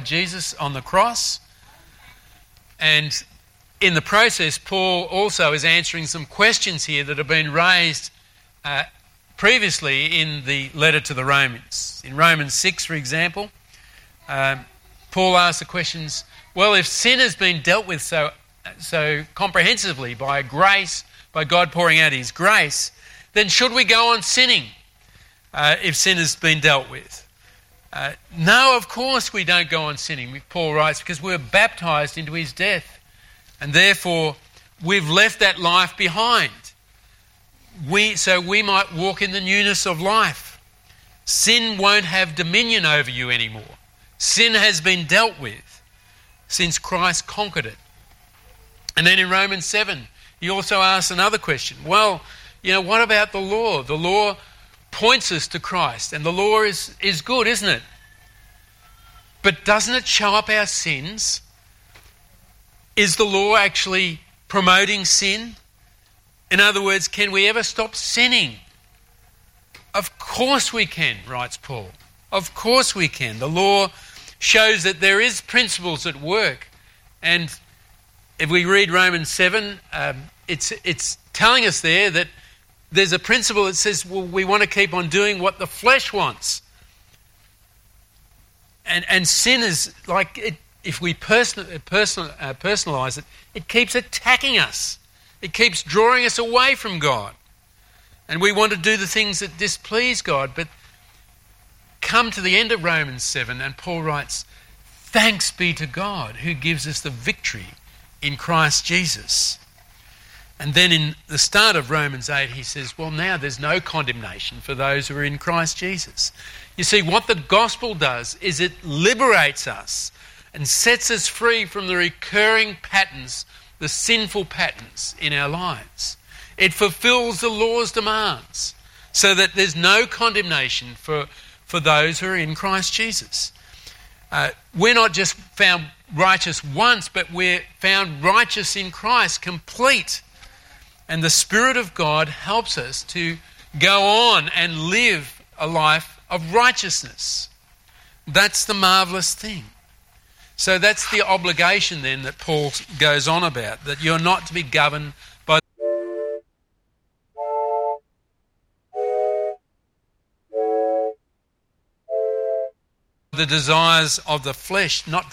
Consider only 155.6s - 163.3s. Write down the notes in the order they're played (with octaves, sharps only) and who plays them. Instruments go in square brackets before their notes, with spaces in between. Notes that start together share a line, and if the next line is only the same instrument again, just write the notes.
[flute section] F4 A4 D5
A4 D5 F5 A5
G#4 B4 D#5 F#5
E4 A4 C#5 F#5
A4 C5 E5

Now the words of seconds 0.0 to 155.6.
Jesus on the cross. And in the process, Paul also is answering some questions here that have been raised uh, previously in the letter to the Romans. In Romans 6, for example, um, Paul asks the questions well, if sin has been dealt with so, so comprehensively by grace by God pouring out His grace, then should we go on sinning uh, if sin has been dealt with? Uh, no, of course we don't go on sinning, Paul writes, because we're baptized into His death. And therefore, we've left that life behind. We, so we might walk in the newness of life. Sin won't have dominion over you anymore. Sin has been dealt with since Christ conquered it. And then in Romans 7, he also asks another question. Well, you know, what about the law? The law points us to Christ, and the law is, is good, isn't it? But doesn't it show up our sins? Is the law actually promoting sin? In other words, can we ever stop sinning? Of course we can, writes Paul. Of course we can. The law shows that there is principles at work. And if we read Romans 7, um, it's, it's telling us there that there's a principle that says, well, we want to keep on doing what the flesh wants. And, and sin is like, it, if we person, person, uh, personalize it, it keeps attacking us. It keeps drawing us away from God. And we want to do the things that displease God. But come to the end of Romans 7, and Paul writes, Thanks be to God who gives us the victory in Christ Jesus. And then in the start of Romans 8, he says, Well, now there's no condemnation for those who are in Christ Jesus. You see, what the gospel does is it liberates us and sets us free from the recurring patterns, the sinful patterns in our lives. It fulfills the law's demands so that there's no condemnation for, for those who are in Christ Jesus. Uh, we're not just found righteous once, but we're found righteous in Christ, complete. And the Spirit of God helps us to go on and live a life of righteousness. That's the marvelous thing. So that's the obligation then that Paul goes on about that you're not to be governed by